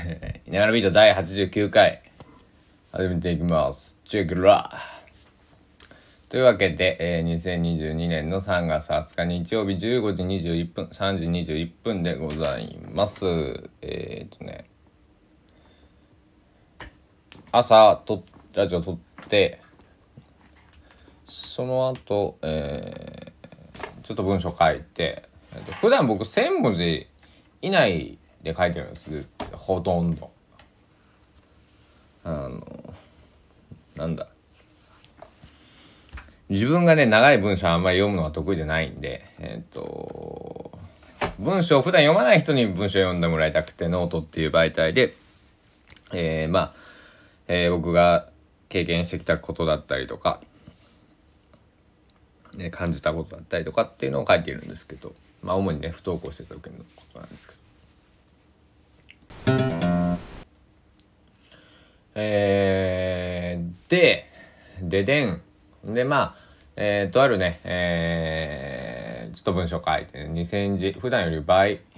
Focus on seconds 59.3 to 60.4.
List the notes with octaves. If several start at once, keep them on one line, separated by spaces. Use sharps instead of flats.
C3
C3
E2
F2